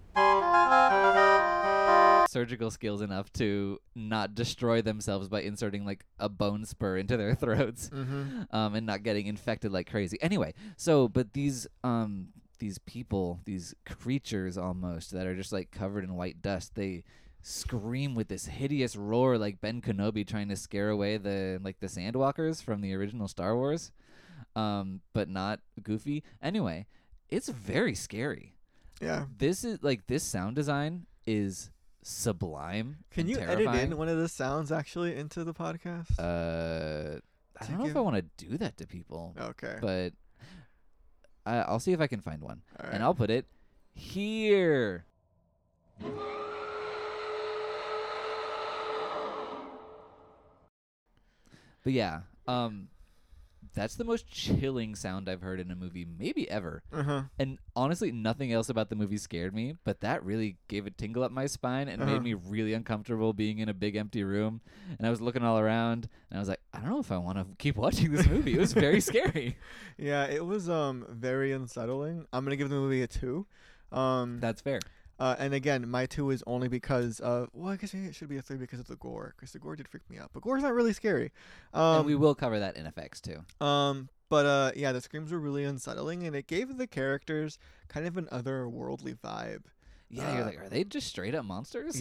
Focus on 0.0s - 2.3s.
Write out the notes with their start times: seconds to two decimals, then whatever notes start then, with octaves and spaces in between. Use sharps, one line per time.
0.16 G3 G#5 C6
0.41 F4
0.53 F5 G#5
0.65 C4
0.71 F5 G#5
0.89 G3 G5
1.03 F5
1.13 G3 D#5 G5
1.38 F4
1.63 G3
1.87 F4